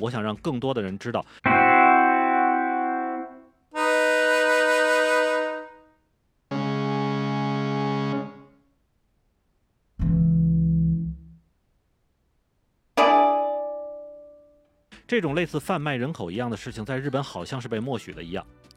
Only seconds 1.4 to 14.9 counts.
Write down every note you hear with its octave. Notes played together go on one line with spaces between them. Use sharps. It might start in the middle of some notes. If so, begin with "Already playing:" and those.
C4 E4 F#4
D#4 B4
C#3 G#3 C#4
C#2 E3
D4 E4 G#4 D5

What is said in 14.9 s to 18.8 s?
这种类似贩卖人口一样的事情，在日本好像是被默许的一样。